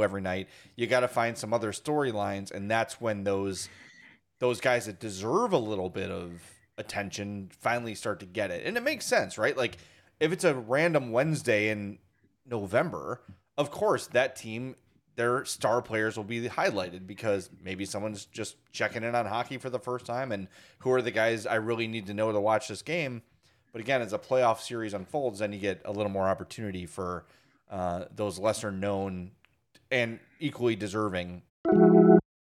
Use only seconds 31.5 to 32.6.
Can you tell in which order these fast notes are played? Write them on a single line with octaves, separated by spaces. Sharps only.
E4 F#4 G#3 F3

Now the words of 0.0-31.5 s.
every night. You got to find some other storylines, and that's when those those guys that deserve a little bit of attention finally start to get it. And it makes sense, right? Like if it's a random Wednesday in November, of course that team their star players will be highlighted because maybe someone's just checking in on hockey for the first time and who are the guys I really need to know to watch this game. But again, as a playoff series unfolds, then you get a little more opportunity for uh, those lesser known and equally deserving